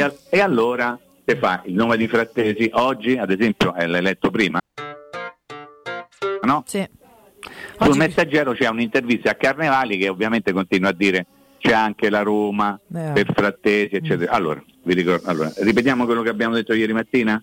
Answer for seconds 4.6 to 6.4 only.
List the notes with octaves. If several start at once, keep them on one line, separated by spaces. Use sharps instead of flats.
D3
F3 A#3
D3
F3 A#3
G3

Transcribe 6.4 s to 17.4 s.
no? Sì sul Oggi... messaggero c'è un'intervista a Carnevali che ovviamente continua a dire c'è anche la Roma eh. per Frattesi, eccetera. Mm. Allora, ricordo, allora, ripetiamo quello che abbiamo detto ieri mattina?